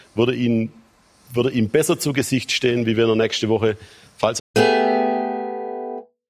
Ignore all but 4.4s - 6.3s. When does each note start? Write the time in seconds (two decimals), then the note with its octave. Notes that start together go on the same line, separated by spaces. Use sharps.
4.56 A3 B3 G4 G#4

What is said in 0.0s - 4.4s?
würde ihn, würde ihm besser zu Gesicht stehen, wie wenn er nächste Woche, falls